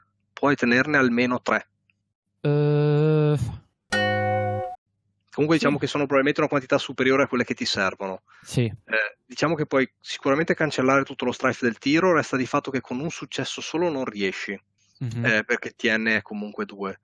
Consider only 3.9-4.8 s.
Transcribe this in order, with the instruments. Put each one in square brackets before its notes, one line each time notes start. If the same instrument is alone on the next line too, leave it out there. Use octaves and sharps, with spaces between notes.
[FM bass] G#2 [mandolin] F#4 [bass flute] C5 [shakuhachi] F#5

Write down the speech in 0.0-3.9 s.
puoi tenerne almeno tre. Uh,